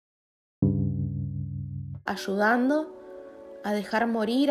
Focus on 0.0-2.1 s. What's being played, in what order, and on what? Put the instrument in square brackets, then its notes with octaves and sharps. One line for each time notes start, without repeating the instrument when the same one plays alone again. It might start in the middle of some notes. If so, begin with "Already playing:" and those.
[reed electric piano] D2 G2 C#3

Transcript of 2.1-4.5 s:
ayudando a dejar morir